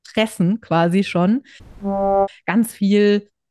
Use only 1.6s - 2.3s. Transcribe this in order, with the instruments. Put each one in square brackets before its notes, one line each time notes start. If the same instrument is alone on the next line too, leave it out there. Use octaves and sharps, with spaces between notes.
[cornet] G3